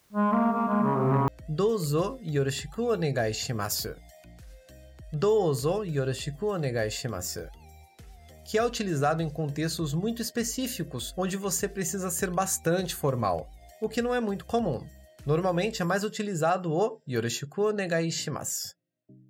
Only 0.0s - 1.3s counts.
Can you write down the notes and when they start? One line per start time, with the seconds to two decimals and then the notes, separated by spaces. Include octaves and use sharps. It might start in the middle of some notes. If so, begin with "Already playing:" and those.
0.13 G#3
0.33 A#3
0.52 A#3
0.67 G#3
0.82 C#3
0.97 C3
1.12 C#3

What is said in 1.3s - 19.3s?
Dozo yoroshiku onegai shimasu. Dozo yoroshiku onegai shimasu. Que é utilizado em contextos muito específicos, onde você precisa ser bastante formal, o que não é muito comum. Normalmente é mais utilizado o yoroshiku onegai shimasu.